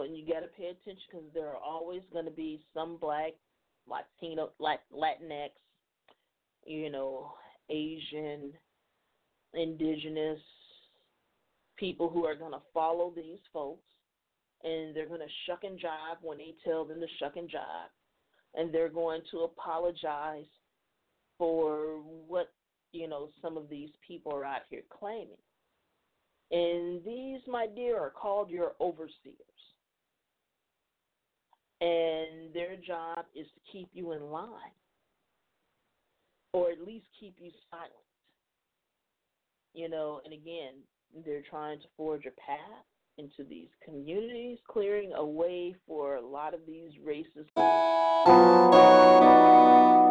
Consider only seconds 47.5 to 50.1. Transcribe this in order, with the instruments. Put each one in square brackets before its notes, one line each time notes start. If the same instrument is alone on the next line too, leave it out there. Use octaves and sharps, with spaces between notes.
[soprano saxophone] E4 [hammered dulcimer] F#5 G#5
[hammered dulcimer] F3 F#3 B3 [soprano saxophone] A5
[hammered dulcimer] D#4 F#4 F#5 [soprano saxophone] C#5
[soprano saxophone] B3 [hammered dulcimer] D#4 D5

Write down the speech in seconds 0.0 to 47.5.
and you got to pay attention because there are always going to be some black, Latino, Latinx, you know, Asian, indigenous, people who are going to follow these folks and they're going to shuck and jive when they tell them to shuck and jive and they're going to apologize for what you know some of these people are out here claiming. And these my dear are called your overseers. And their job is to keep you in line or at least keep you silent. You know and again they're trying to forge a path into these communities, clearing a way for a lot of these racist